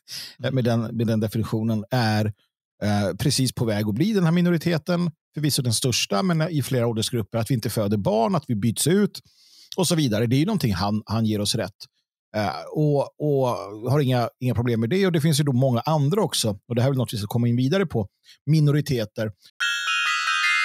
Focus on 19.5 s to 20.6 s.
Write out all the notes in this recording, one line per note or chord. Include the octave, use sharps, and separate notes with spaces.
F6 F#6 G#6 A#6 E7 G7
E6 D#7 F7
D#6 F6 G#6 A#6 B6
E6 F#6 G6 A#6 D#7
A6 B6 C7 D#7